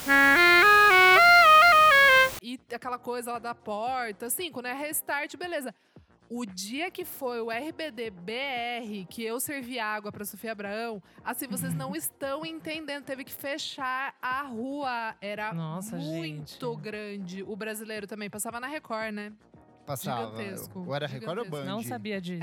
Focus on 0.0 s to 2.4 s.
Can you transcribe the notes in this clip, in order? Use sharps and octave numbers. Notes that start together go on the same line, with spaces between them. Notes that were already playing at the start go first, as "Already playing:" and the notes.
C#4
F4
G#4
F#4
F5
D#5
F5
D#5
C#5
C5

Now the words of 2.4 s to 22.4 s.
E aquela coisa lá da porta, assim, quando é restart, beleza. O dia que foi o RBD BR, que eu servi água pra Sofia Abraão, assim, vocês não estão entendendo. Teve que fechar a rua. Era Nossa, muito gente. grande. O brasileiro também passava na Record, né? Passava. Gigantesco, Ou era Record ou Band? gigantesco. Não sabia disso.